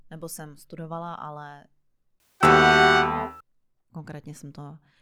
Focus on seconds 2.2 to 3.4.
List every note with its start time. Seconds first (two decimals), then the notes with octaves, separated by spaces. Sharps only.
2.43 D#2 G3 A3 B3 F#4 G4 F#5 E6